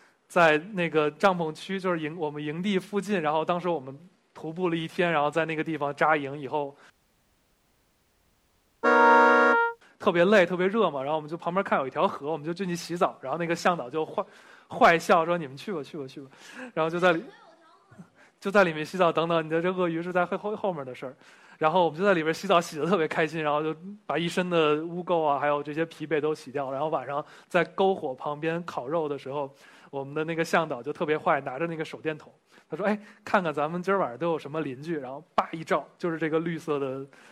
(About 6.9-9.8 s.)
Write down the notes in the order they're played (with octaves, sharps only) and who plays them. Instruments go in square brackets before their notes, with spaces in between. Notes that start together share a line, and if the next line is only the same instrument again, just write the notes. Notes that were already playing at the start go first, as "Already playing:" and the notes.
[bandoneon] B3 D#4 C#5 [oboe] A#4